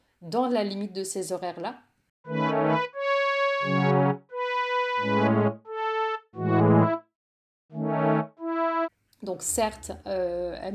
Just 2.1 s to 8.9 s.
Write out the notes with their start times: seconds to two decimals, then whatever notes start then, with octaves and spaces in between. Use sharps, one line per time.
2.26 D#3 A3 C#4 B4
2.61 B4
2.95 C#5
3.63 C#3 F#3 C#4
4.31 B4
4.99 A2 G#3 C#4
5.67 A4
6.35 A2 E3 G#3 F#4
6.70 E4
7.72 D#3 A3 C#4
8.39 E4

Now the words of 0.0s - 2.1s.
dans la limite de ces horaires-là.